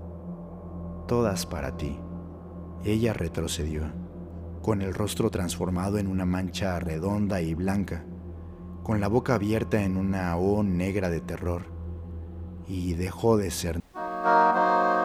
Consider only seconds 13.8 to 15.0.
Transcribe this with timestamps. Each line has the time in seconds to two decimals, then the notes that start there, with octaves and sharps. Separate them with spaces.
13.95 F#3 A#3 D#4 F#4
14.25 A#4
14.54 F#3 A#3 D#4 F#4 C5